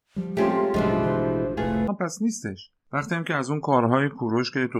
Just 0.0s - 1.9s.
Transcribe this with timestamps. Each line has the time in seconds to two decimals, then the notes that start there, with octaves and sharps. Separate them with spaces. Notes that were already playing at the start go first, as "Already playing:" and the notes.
0.16 F3 G3
0.37 G#3 A3 C4 C#4 F4 G4
0.74 A1 F#2 B2 D3 E3 F3 G#3
1.03 A1 D3 C5
1.57 F1 C2 A2 A3 F4 G#4 B4